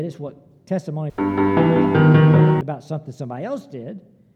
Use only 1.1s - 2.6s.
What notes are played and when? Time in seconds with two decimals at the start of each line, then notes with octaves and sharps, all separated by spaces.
1.18 G2
1.37 G2
1.57 E3
1.76 G2
1.95 D#3
2.14 D#3
2.34 F#3